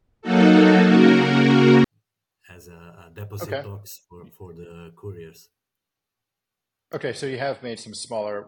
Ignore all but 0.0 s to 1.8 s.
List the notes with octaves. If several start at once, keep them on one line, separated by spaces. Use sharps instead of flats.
F#3 A#3 D#4 F#4 A4
C#3 A#3 F#4 A#4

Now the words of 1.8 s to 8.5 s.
as a, a deposit okay. box for, for the couriers. Okay, so you have made some smaller.